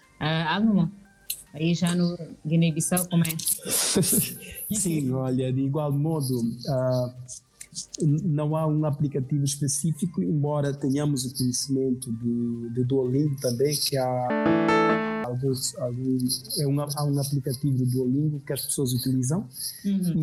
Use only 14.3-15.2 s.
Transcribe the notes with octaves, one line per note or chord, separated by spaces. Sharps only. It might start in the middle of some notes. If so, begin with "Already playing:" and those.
Already playing: A3 D4
E3
A4
A3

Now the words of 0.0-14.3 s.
Uh, Alma, aí já no Guiné-Bissau, como é? Sim, olha, de igual modo, uh, não há um aplicativo específico, embora tenhamos o conhecimento do, do Duolingo também, que há